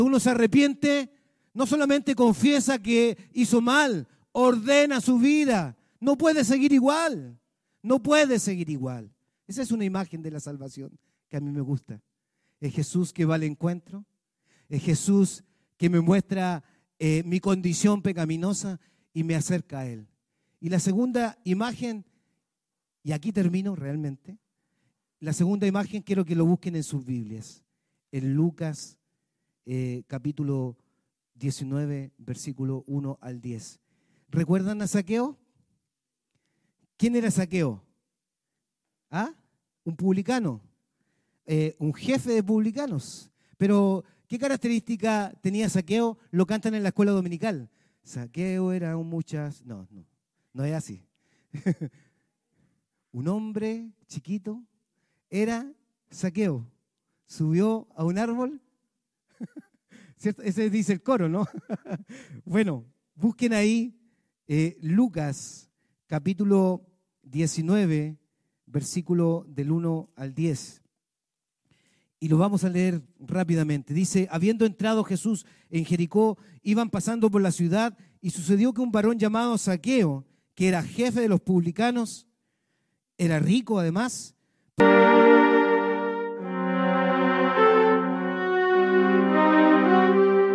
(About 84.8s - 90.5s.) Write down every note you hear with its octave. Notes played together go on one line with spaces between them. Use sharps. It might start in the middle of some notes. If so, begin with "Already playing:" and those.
Already playing: G3 A#3 D4 A#4
F#3 C4
A4
F#4
G3 C4
D#4
F#4
G4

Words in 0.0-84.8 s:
uno se arrepiente, no solamente confiesa que hizo mal, ordena su vida. No puede seguir igual. No puede seguir igual. Esa es una imagen de la salvación que a mí me gusta. Es Jesús que va al encuentro. Es Jesús que me muestra eh, mi condición pecaminosa y me acerca a Él. Y la segunda imagen, y aquí termino realmente, la segunda imagen quiero que lo busquen en sus Biblias, en Lucas eh, capítulo 19, versículo 1 al 10. ¿Recuerdan a Saqueo? ¿Quién era Saqueo? ¿Ah? Un publicano, eh, un jefe de publicanos. Pero, ¿qué característica tenía Saqueo? Lo cantan en la escuela dominical. Saqueo era muchas. No, no, no es así. un hombre chiquito era Saqueo. Subió a un árbol ese dice el coro, ¿no? bueno, busquen ahí eh, Lucas capítulo 19, versículo del 1 al 10. Y lo vamos a leer rápidamente. Dice, habiendo entrado Jesús en Jericó, iban pasando por la ciudad y sucedió que un varón llamado Saqueo, que era jefe de los publicanos, era rico además,